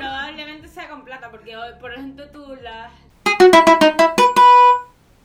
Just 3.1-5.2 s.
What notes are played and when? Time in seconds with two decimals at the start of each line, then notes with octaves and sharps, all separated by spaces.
3.26 G#4
3.40 F#4
3.53 E4
3.67 E4
3.81 D#4
3.99 E4
4.18 B4
4.36 B4